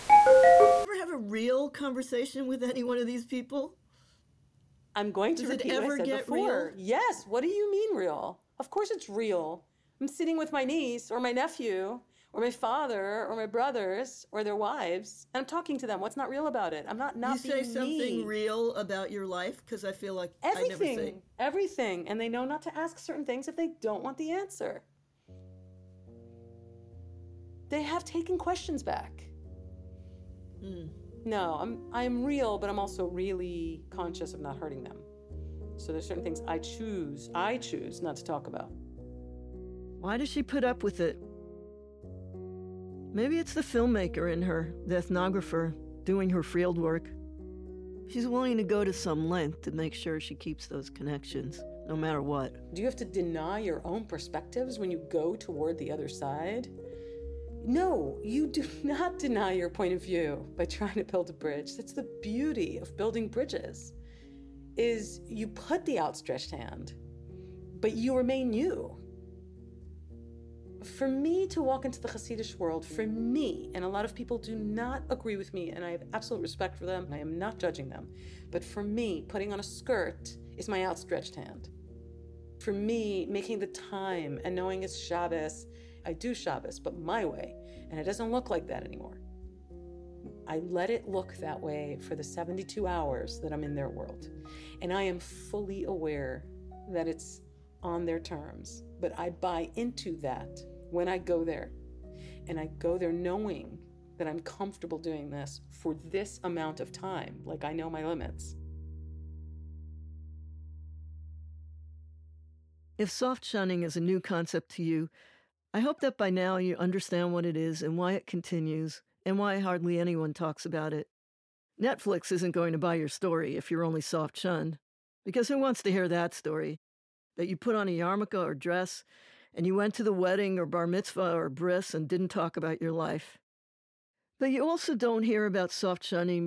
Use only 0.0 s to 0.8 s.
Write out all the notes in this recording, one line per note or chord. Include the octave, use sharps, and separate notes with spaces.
G#5
C5
F5
G#4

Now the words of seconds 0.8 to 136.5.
ever have a real conversation with any one of these people? I'm going to Does repeat it ever what I said get before. real? Yes. What do you mean real? Of course it's real. I'm sitting with my niece or my nephew or my father or my brothers or their wives, and I'm talking to them. What's not real about it? I'm not not being real. you say something me. real about your life because I feel like I never Everything, everything, and they know not to ask certain things if they don't want the answer. They have taken questions back. Hmm. No, I'm I'm real, but I'm also really conscious of not hurting them. So there's certain things I choose, I choose not to talk about. Why does she put up with it? Maybe it's the filmmaker in her, the ethnographer, doing her field work. She's willing to go to some length to make sure she keeps those connections, no matter what. Do you have to deny your own perspectives when you go toward the other side? No, you do not deny your point of view by trying to build a bridge. That's the beauty of building bridges. Is you put the outstretched hand, but you remain you. For me to walk into the Hasidic world, for me, and a lot of people do not agree with me, and I have absolute respect for them, and I am not judging them, but for me, putting on a skirt is my outstretched hand. For me, making the time and knowing it's Shabbos, I do Shabbos, but my way, and it doesn't look like that anymore. I let it look that way for the 72 hours that I'm in their world. And I am fully aware that it's on their terms, but I buy into that when I go there. And I go there knowing that I'm comfortable doing this for this amount of time. Like I know my limits. If soft shunning is a new concept to you, I hope that by now you understand what it is and why it continues and why hardly anyone talks about it. Netflix isn't going to buy your story if you're only soft shunned, because who wants to hear that story? That you put on a yarmulke or dress and you went to the wedding or bar mitzvah or bris and didn't talk about your life. But you also don't hear about soft shunning